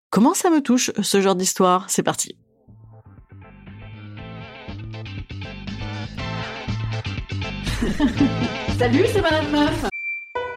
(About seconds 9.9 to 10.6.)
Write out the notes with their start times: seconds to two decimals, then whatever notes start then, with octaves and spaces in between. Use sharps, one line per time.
9.92 D7
10.35 B4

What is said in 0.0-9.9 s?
Comment ça me touche ce genre d'histoire C'est parti. Salut, c'est Madame Meuf.